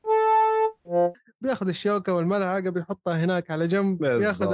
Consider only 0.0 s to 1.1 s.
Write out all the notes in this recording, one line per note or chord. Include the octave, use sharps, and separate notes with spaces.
A4
F3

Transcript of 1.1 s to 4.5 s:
بياخذ الشوكة والملعقه بيحطها هناك على جنب بياخذ.